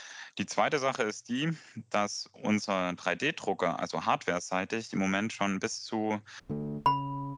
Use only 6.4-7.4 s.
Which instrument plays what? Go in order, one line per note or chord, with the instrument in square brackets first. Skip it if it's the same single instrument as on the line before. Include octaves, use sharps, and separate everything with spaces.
[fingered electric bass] D3 A3
[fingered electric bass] C#3 [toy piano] B5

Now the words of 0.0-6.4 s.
Die zweite Sache ist die, dass unser 3D-Drucker, also hardware-seitig, im Moment schon bis zu